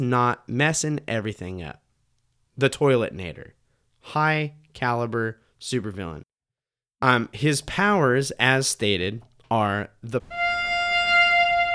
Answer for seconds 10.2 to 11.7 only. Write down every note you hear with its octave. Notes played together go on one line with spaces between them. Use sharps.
F5